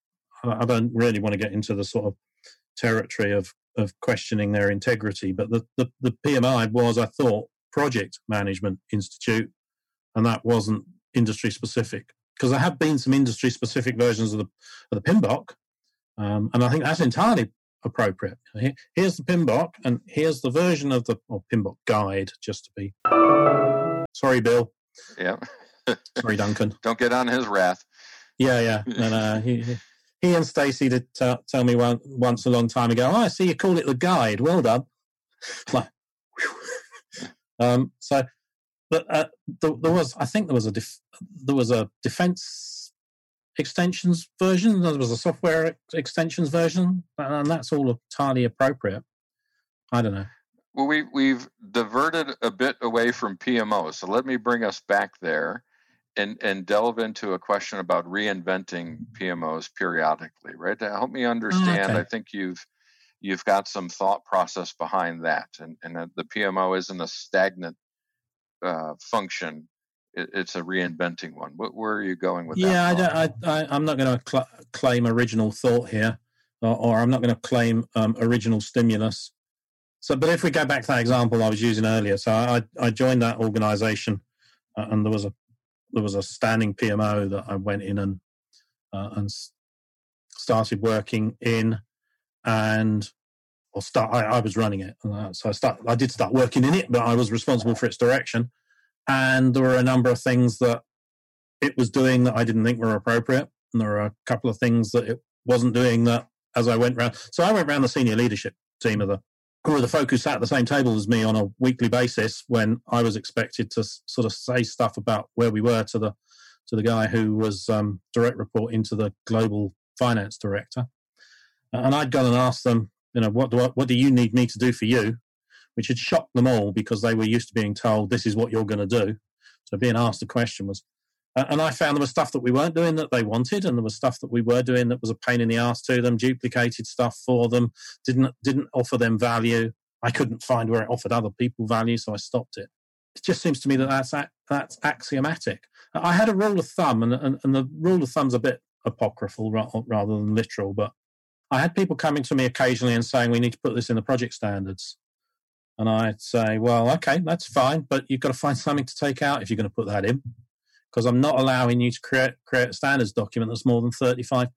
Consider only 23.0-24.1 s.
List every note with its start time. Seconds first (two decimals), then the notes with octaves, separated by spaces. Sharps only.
23.05 E6
23.11 E4 D5 D6
23.24 C#6
23.29 D3 D5 D6
23.46 C#3 E5 E6
23.64 C#3
23.81 E3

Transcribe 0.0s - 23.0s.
I don't really want to get into the sort of territory of of questioning their integrity. But the, the, the PMI was, I thought, Project Management Institute, and that wasn't industry specific. Because there have been some industry specific versions of the, of the PMBOK, um, and I think that's entirely appropriate. Here's the PMBOK, and here's the version of the or PMBOK guide, just to be